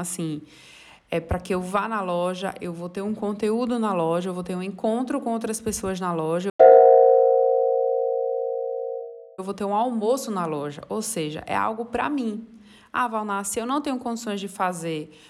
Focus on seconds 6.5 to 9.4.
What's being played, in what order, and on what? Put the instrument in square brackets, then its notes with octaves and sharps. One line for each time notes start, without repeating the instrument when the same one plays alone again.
[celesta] A#4 C5 E5 F#5